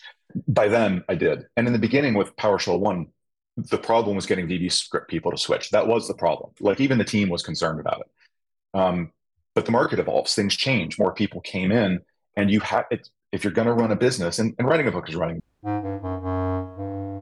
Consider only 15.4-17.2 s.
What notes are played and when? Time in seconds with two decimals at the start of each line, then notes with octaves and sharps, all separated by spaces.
15.65 G#2
15.83 G2
16.02 F#2
16.21 F#2
16.77 G2